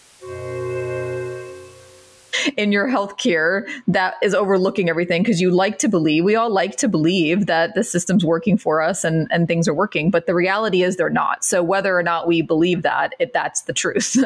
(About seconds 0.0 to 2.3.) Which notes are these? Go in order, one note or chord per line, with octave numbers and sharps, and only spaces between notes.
F#2 B2 F#4 C5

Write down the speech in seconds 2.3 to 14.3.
in your healthcare that is overlooking everything because you like to believe we all like to believe that the system's working for us and, and things are working but the reality is they're not. So whether or not we believe that it, that's the truth.